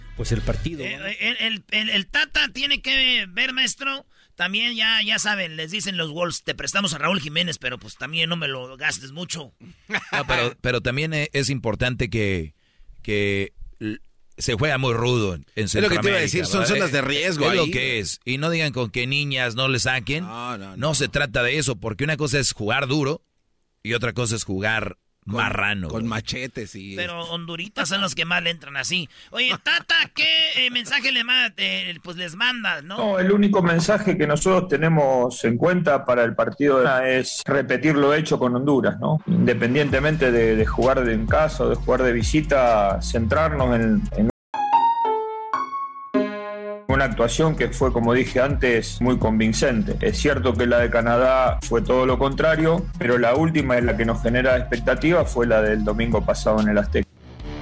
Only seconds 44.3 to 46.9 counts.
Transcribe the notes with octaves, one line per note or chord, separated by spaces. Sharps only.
G#5
A#5
A4
C#6
G#3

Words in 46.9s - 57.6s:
una actuación que fue, como dije antes, muy convincente. Es cierto que la de Canadá fue todo lo contrario, pero la última en la que nos genera expectativa fue la del domingo pasado en el Azteca.